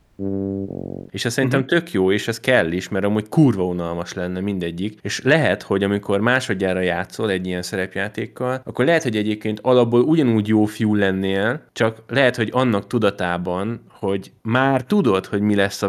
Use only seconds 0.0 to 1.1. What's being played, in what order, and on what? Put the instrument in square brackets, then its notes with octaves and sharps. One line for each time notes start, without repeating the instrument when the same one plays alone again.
[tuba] G2
F#1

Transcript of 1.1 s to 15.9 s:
És ez szerintem uh-huh. Jó, és ez kell is, mert amúgy kurva unalmas lenne mindegyik. És lehet, hogy amikor másodjára játszol egy ilyen szerepjátékkal, akkor lehet, hogy egyébként alapból ugyanúgy jó fiú lennél, csak lehet, hogy annak tudatában, hogy már tudod, hogy mi lesz a